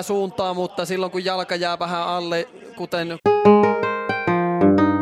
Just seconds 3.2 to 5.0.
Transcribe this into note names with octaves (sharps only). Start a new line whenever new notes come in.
G#4
G#3
A#4
C5
G5
F3
G2
D#4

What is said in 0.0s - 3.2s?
suuntaa, mutta silloin kun jalka jää vähän alle, kuten,